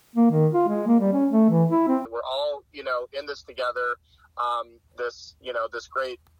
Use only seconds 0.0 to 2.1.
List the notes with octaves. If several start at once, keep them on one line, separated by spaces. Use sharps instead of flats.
A#3
D#3
F4
G#3
A#3
G3
C#4
A3
E3
E4
C4